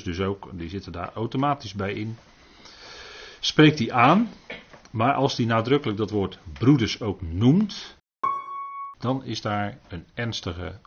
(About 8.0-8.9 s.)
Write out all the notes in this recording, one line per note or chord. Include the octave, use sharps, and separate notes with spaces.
C#6